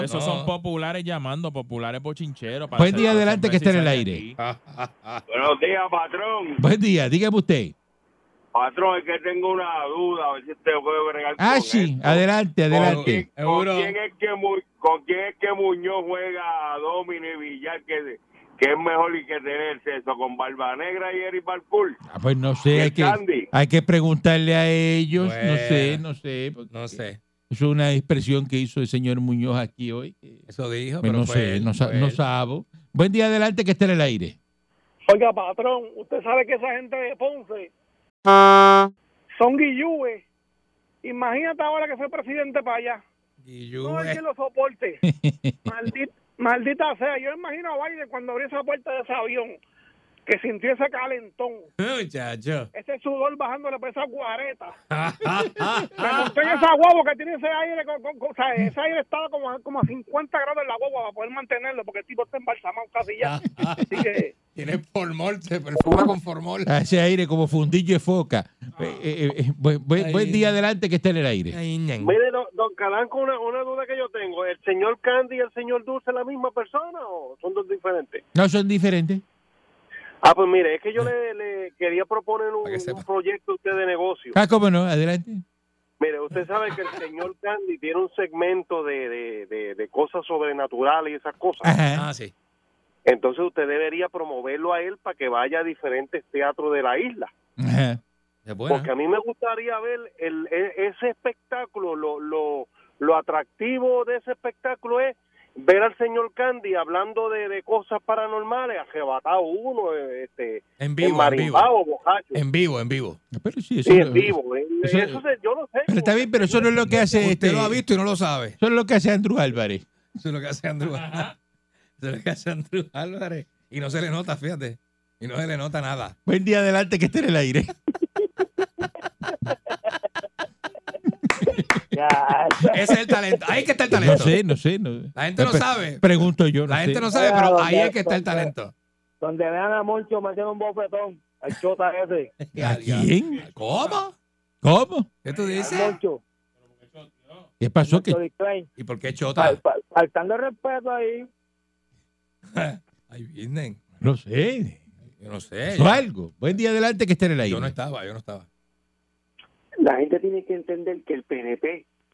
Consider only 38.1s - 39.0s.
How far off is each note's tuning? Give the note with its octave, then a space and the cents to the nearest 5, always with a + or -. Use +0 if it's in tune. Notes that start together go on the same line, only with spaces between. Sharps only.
G3 +0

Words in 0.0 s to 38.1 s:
Esos No. son populares llamando, populares bochincheros. para Buen hacer- día, para adelante, hacer que esté en el aire. aquí. Ah, ah, ah. Buenos días, patrón. Buen día, dígame usted. Patrón, es que tengo una duda, a ver si usted puede bregar Ah, con sí, esto. adelante, ¿Con adelante. con Seguro. quién es que Mu- ¿Con quién es que Muñoz juega a Domino y Villar que, que es mejor y que tener sexo? ¿Con Barba Negra y Eric Balcour? Ah, pues no sé, hay que, Candy. hay que preguntarle a ellos. No Bueno. sé, no sé. No sé. Es una expresión que hizo el señor Muñoz aquí hoy. Eso dijo, Pues pero no fue sé, él, no, fue no sabo. Buen día, adelante, que esté en el aire. Oiga, patrón, usted sabe que esa gente de Ponce